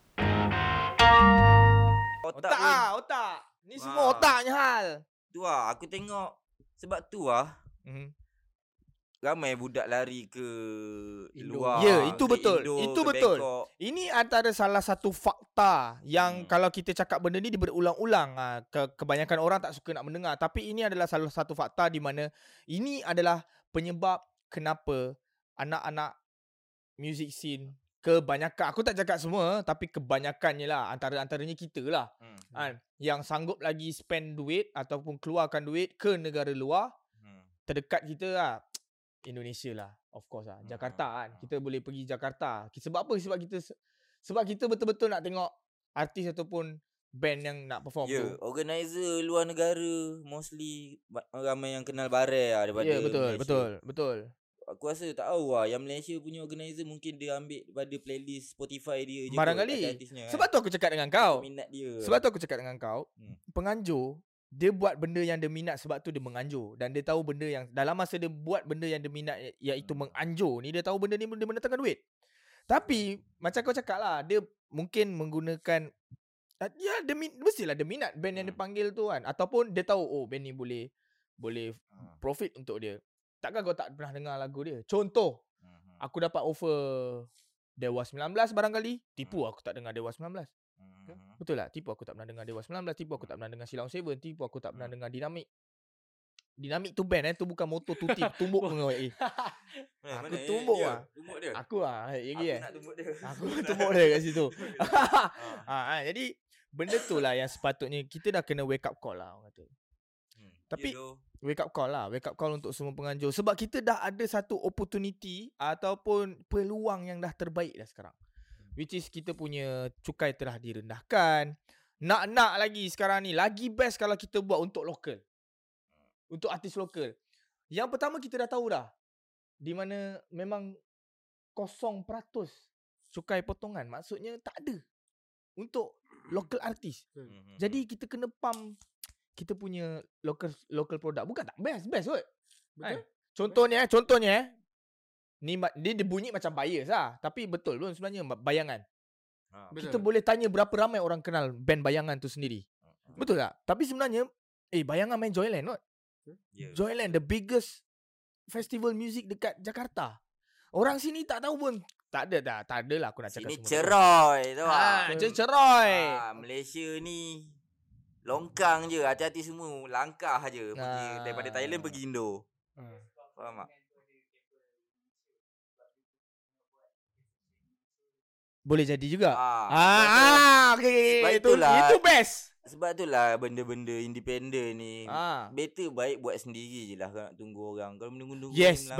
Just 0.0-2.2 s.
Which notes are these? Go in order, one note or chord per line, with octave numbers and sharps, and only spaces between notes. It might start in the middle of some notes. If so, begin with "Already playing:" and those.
G1 D#2 G#2 A#4
F#4 C5
G1 C#2 A#3 A#5
D2 G3
G#1